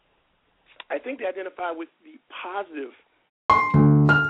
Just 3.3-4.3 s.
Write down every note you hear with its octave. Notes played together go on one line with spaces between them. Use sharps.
C6
D2
F6